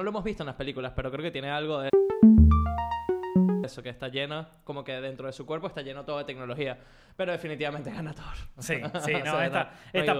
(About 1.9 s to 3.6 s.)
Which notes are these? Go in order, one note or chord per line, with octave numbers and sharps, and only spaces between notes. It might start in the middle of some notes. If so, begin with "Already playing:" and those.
G4
A4
A3
D#2
D6
F5
A#5
A#5
F#4
A#5
F#3
G#4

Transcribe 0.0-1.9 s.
lo hemos visto en las películas, pero creo que tiene algo de